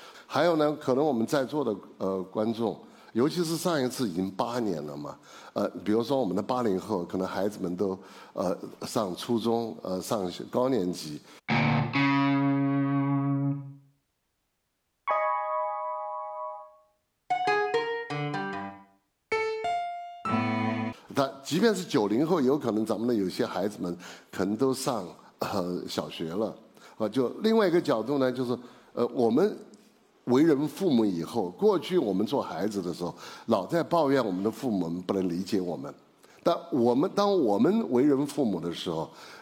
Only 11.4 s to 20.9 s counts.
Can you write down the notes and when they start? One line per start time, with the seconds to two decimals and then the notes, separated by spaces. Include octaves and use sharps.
11.50 D2 A#2
11.95 C#3
15.08 D#5 G#5 B5 C#6
17.30 F#5
17.47 G#4
17.74 A#4
18.10 D3
18.34 G3
18.53 G2
19.32 A4 C#7
19.64 F5
20.25 A2 B3 E6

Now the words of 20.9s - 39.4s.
但即便是九零后，有可能咱们的有些孩子们可能都上呃小学了，啊，就另外一个角度呢，就是呃我们为人父母以后，过去我们做孩子的时候，老在抱怨我们的父母不能理解我们，但我们当我们为人父母的时候，